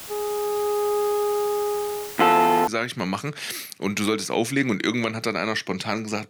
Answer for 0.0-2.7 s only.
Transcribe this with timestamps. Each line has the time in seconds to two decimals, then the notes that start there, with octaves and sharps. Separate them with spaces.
0.10 G#4
2.19 E2 F4 A4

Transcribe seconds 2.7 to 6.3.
sag ich mal, machen und du solltest auflegen und irgendwann hat dann einer spontan gesagt,